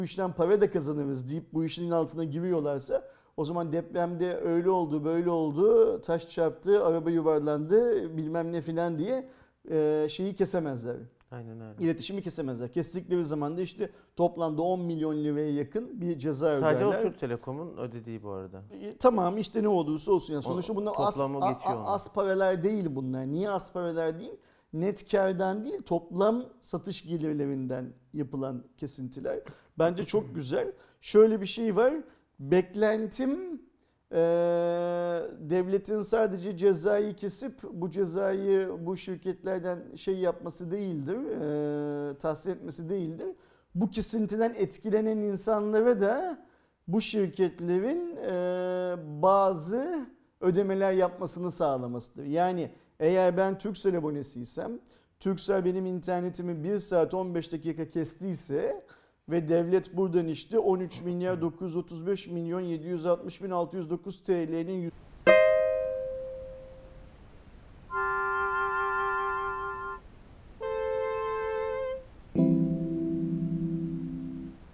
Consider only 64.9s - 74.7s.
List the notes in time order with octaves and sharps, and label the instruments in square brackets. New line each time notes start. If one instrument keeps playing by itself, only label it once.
[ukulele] C5 D#5
[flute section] G4 A5 C6 F6
[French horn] A4 [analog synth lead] C5
[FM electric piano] E3 F3 G3 C4 E4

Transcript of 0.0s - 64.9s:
işten para da kazanırız deyip bu işin altına giriyorlarsa o zaman depremde öyle oldu böyle oldu taş çarptı araba yuvarlandı bilmem ne filan diye e, şeyi kesemezler. Aynen öyle. İletişimi kesemezler. Kestikleri zaman da işte toplamda 10 milyon liraya yakın bir ceza Sadece o öderler. Türk Telekom'un ödediği bu arada. E, Tamam işte ne olursa olsun. Yani O- sonuçta bunlar az, a- az paralar değil bunlar. Niye az paralar değil? Net kardan değil toplam satış gelirlerinden yapılan kesintiler. Bence çok güzel. Şöyle bir şey var. Beklentim eee, devletin sadece cezayı kesip bu cezayı bu şirketlerden şey yapması değildir. eee tahsil etmesi değildir. Bu kesintiden etkilenen insanlara da bu şirketlerin eee, bazı ödemeler yapmasını sağlamasıdır. Yani eğer ben Turkcell abonesiysem, Turkcell benim internetimi 1 saat 15 dakika kestiyse ve devlet buradan işte 13 milyar 935 milyon 760 bin 609 TL'nin